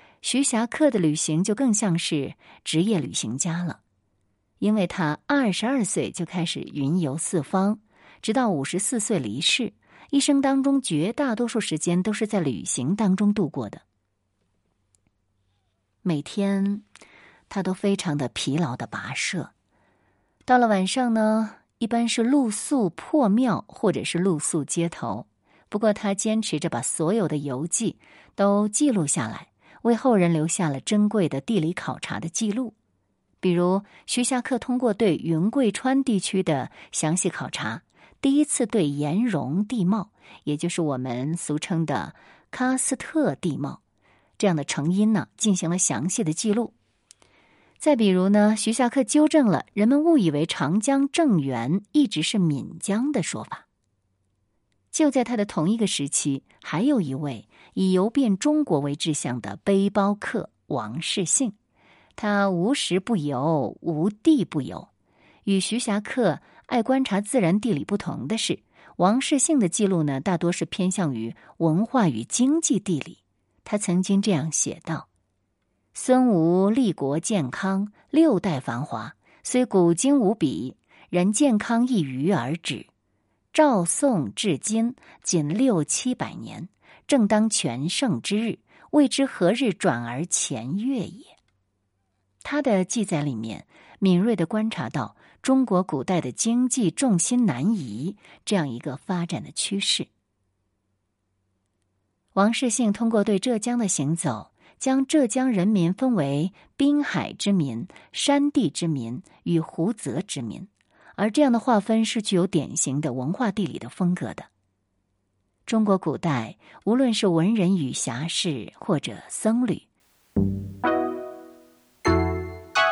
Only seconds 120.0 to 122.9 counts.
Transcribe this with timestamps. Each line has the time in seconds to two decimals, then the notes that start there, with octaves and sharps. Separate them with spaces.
120.36 A1 G2
120.84 B3 E4 F#4 D#5
122.05 F2 E4 F#4 A4 C7
122.75 E5 F#5 G#5 C#6 D#6 F#6